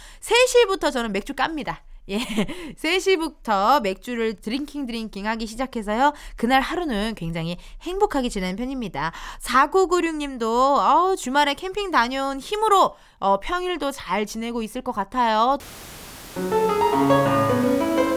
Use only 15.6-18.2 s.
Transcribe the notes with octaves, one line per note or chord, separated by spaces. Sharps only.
F#3
A4
G#4
A#5
C#3
C#5
A2
B3
C#4
E4
C5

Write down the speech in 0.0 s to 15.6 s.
3시부터 저는 맥주 깝니다. 예. 3시부터 맥주를 drinking drinking 하기 시작해서요. 그날 하루는 굉장히 행복하게 지내는 편입니다. 4996님도, 어, 주말에 캠핑 다녀온 힘으로, 어, 평일도 잘 지내고 있을 것 같아요.